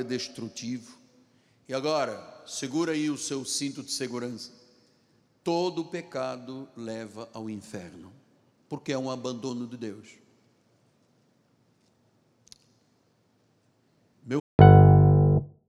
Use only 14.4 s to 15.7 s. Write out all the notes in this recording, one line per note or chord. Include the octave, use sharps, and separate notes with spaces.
G1 F#5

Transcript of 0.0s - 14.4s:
é destrutivo. E agora, segura aí o seu cinto de segurança. Todo pecado leva ao inferno, porque é um abandono de Deus. Meu